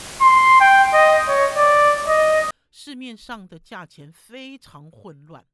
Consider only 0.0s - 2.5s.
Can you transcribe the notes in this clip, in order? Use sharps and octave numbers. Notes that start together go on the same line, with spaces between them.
C6
G5
D#5
C#5
D5
D#5